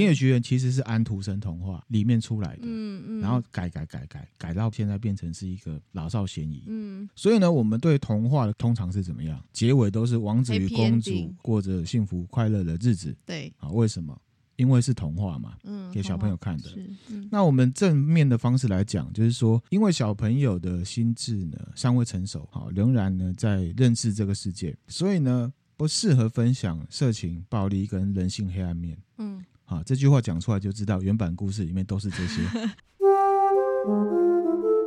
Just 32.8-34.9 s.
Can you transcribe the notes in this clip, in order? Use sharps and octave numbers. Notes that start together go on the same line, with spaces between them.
G4
C5
G#3
F4
E4
A4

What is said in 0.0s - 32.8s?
《冰雪奇缘》其实是安徒生童话里面出来的，嗯嗯，然后改改改改改到现在变成是一个老少咸宜，嗯。所以呢，我们对童话的通常是怎么样？结尾都是王子与公主过着幸福快乐的日子。对，好，为什么？因为是童话嘛，嗯，给小朋友看的。嗯，那我们正面的方式来讲，就是说，因为小朋友的心智呢尚未成熟，好，仍然呢在认识这个世界，所以呢不适合分享色情、暴力跟人性黑暗面。嗯，好，这句话讲出来就知道，原版故事里面都是这些。